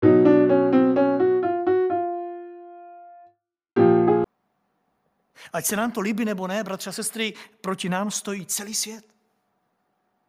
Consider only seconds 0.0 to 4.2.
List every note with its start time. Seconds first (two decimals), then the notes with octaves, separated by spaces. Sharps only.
0.02 B2 F#3 D#4
0.25 D4
0.49 C#4
0.73 C4
0.96 C#4
1.20 F#4
1.43 F4
1.67 F#4
1.90 F4
3.76 A#2 F3 G4
4.07 G#4